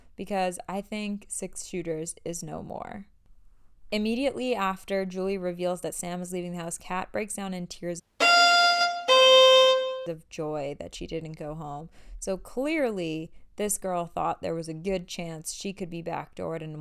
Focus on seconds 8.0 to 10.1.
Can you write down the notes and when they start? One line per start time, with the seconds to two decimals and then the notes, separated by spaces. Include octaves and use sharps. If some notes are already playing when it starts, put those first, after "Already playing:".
8.20 F5
9.08 C5